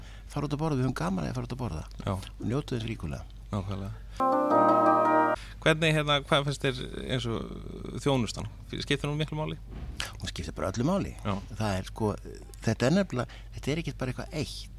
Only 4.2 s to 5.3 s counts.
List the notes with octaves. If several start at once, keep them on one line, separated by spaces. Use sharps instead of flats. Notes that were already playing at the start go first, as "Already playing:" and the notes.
Already playing: A#2 G3 C4
D4
A#2 G3 D#4
D#4
G4
A#4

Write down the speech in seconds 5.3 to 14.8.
Hvernig, hérna, hvað finnst þér eins og þjónustan? Skiptir hún miklu máli? Hún skiptir bara öllu máli. Er sko, þetta er nefnilega, þetta er ekki bara eitthvað eitt.